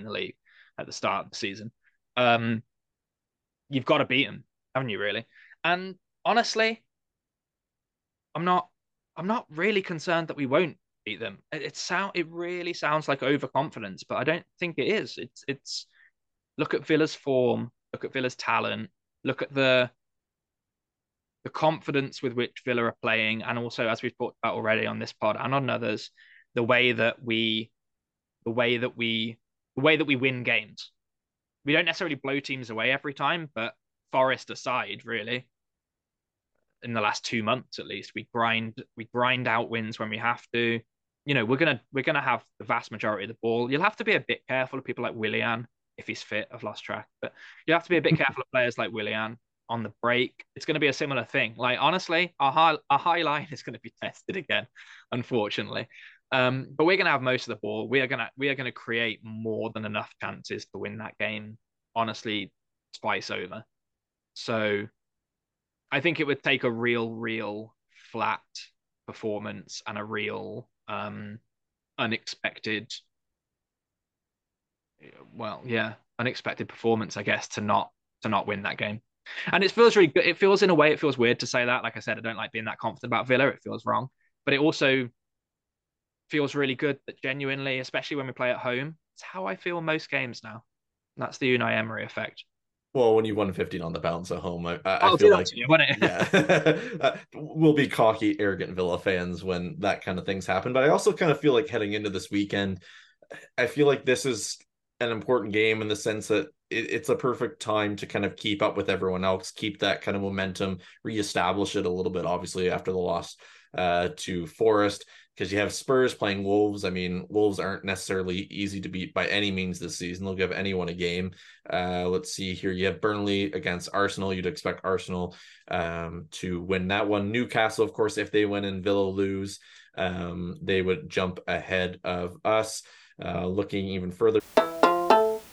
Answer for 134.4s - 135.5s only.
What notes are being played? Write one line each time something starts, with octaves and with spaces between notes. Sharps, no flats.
E3 E4
F3 F4
A3 A4